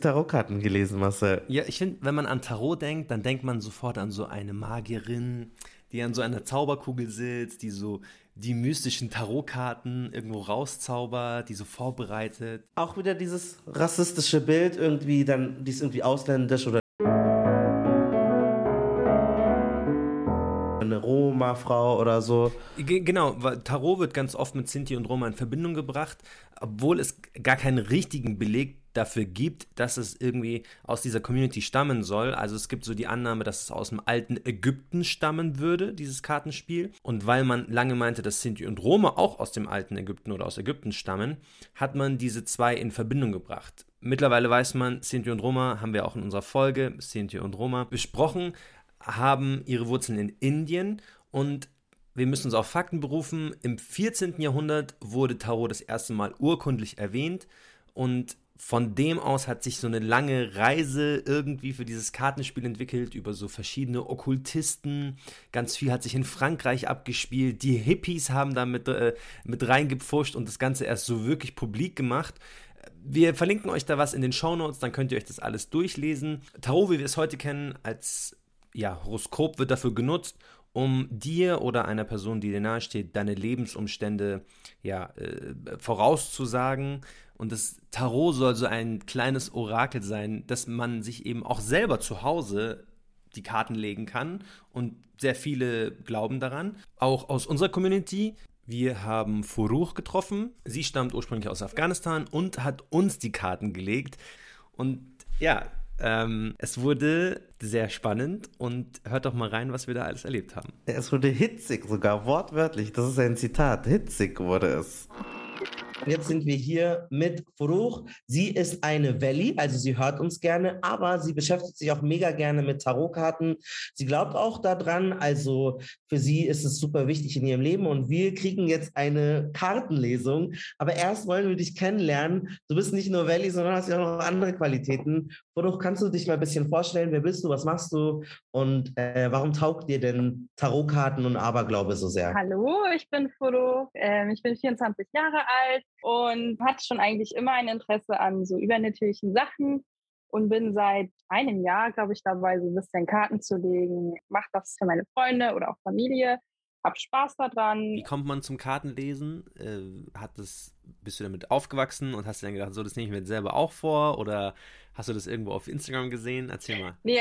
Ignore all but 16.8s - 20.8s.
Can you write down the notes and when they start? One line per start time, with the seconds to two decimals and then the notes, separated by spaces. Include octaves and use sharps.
17.00 G#3
17.05 A1 A3
17.25 A3
17.45 A1 B3
17.65 C#4
17.85 B2 C#4
18.12 A3
18.25 B2 B3
18.39 A3
18.65 C#2 G#3
18.96 B3
19.05 C#2 A3
19.27 G#3
19.37 A3
19.46 D2 B3
19.86 D3
20.27 E1